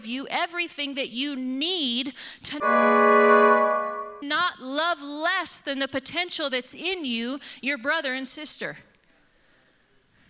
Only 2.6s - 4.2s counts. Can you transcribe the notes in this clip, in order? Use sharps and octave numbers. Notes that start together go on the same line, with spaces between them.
G#3 A#3 G#4 B4 D5 C#6